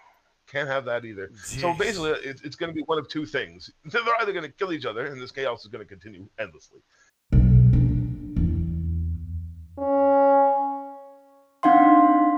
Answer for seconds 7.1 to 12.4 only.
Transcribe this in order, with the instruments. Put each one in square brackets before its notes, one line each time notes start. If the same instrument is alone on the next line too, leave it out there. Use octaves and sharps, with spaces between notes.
[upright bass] B1
D4
E2
[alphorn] C#4
[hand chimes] C4 D4 D#4 F5 F#5 C6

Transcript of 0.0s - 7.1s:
can't have that either. So basically, it, it's going to be one of two things. They're either going to kill each other, and this chaos is going to continue endlessly,